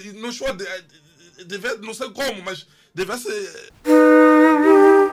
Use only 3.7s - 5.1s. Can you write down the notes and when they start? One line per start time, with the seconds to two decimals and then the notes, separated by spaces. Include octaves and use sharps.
3.86 D#4 B4
4.64 G4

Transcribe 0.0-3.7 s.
Não, deve, não sei como, mas devesse